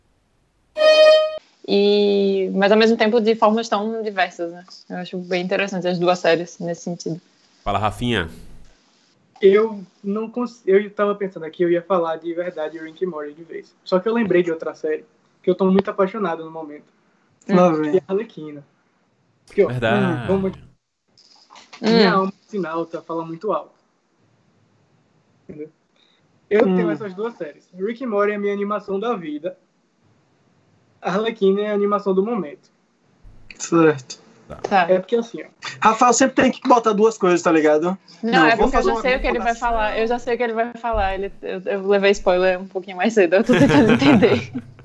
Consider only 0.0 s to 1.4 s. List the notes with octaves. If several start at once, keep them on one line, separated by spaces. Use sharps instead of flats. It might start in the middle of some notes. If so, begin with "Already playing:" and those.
D#5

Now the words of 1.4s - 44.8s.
E, mas ao mesmo tempo de formas tão diversas, né? Eu acho bem interessante as duas séries nesse sentido. Fala, Rafinha. Eu não cons... Eu tava pensando aqui, eu ia falar de verdade Rick and Morty de vez. Só que eu lembrei de outra série, que eu tô muito apaixonado no momento. Lá Que é a Arlequina. Porque, ó, Verdade. vamos- Hum. minha alma sinalta fala muito alto. Entendeu? Eu Hum. tenho essas duas séries. Rick and Morty é a minha animação da vida. Arlequina é a animação do momento. Certo. Tá. É porque assim, ó. Rafael sempre tem que botar duas coisas, tá ligado? Não, Não, é porque eu já sei o que ele vai falar. Eu já sei o que ele vai falar. Ele, eu, eu levei spoiler um pouquinho mais cedo. Eu tô tentando entender.